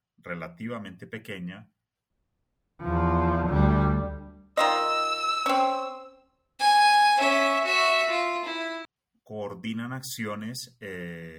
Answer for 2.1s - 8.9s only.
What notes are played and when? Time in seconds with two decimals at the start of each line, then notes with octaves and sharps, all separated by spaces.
2.82 E2 F3
3.48 D2 G3
4.57 D#3 F4 D#5 E6
5.46 C4 C#4
6.60 G#5
7.17 C#4 E5
7.64 F#4 E5
8.09 F4
8.45 E4